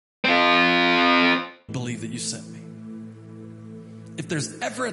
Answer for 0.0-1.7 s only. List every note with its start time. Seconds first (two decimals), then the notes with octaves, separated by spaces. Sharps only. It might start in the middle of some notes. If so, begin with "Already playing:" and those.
0.25 C4 F4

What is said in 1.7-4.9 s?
believe that you sent me. If there's ever a